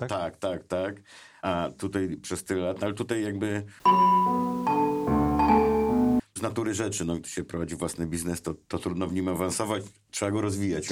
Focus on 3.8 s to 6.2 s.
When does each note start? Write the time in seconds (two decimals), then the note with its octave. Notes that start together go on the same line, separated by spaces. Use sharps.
3.85 F#3 B5
4.26 B3
4.67 D3 A5
5.07 D2
5.39 A5
5.48 A3 G#5
5.89 B2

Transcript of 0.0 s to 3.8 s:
tak? tak, tak, tak. A tutaj przez tyle lat, ale tutaj jakby